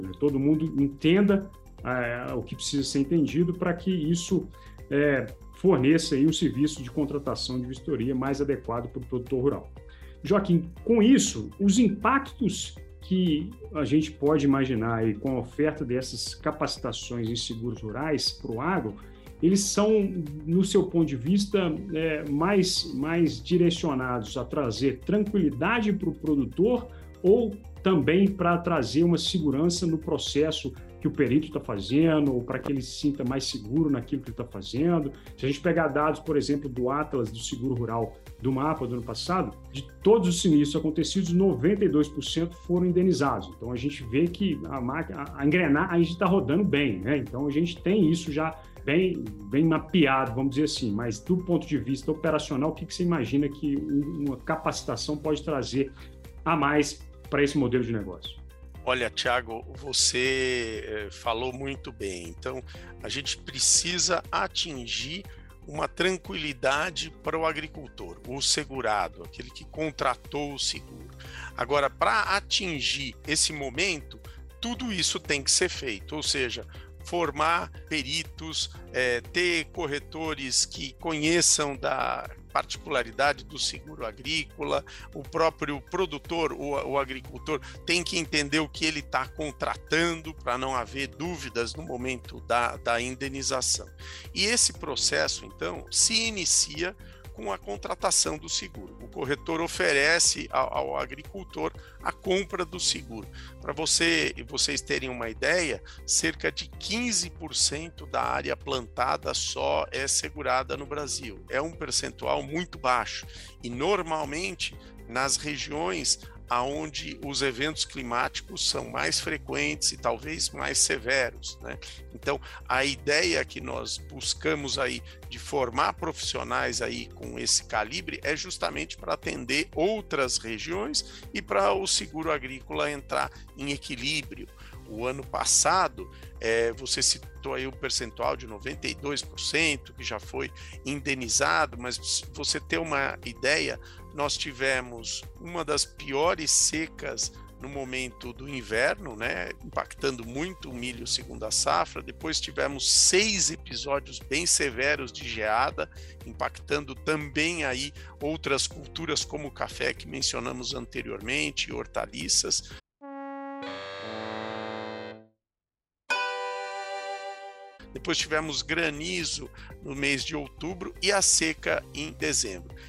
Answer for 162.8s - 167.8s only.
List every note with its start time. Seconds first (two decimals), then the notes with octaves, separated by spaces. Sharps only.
163.03 C#4
163.63 B4 D5
164.03 A2
166.10 G4 B4 D5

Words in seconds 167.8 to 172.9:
Depois tivemos granizo no mês de outubro e a seca em dezembro.